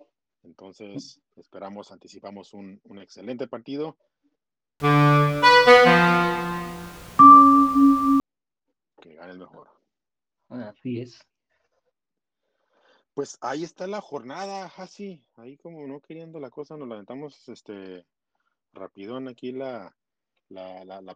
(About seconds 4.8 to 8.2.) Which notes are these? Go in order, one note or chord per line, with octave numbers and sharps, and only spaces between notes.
D3
B4
B3
F3
C#4 D6
C#4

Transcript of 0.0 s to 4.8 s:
entonces esperamos, anticipamos un, un excelente partido